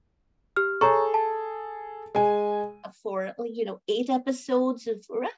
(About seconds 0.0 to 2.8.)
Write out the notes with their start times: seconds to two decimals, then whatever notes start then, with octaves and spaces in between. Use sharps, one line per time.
0.56 G4 F6
0.81 G#4 A4 C#5 A#5 C#6
1.14 A5
2.15 G#3 G#5